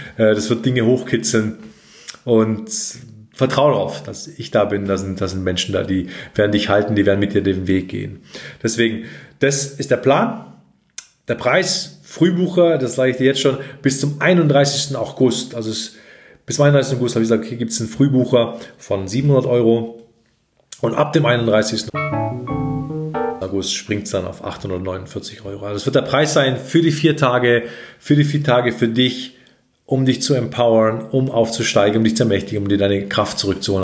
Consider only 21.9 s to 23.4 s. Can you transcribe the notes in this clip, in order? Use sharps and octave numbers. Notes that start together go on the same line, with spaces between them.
D3 D#5 C#6 E6 C#7
A2 D4 C#5 E5 G#5
B2
A1 D3 C4 D4 C#6
D#3
B3 A4 A#4 D5 G5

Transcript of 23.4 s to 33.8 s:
August springt es dann auf 849 Euro. Also das wird der Preis sein für die vier Tage, für die vier Tage für dich um dich zu empowern, um aufzusteigen, um dich zu ermächtigen, um dir deine Kraft zurückzuholen.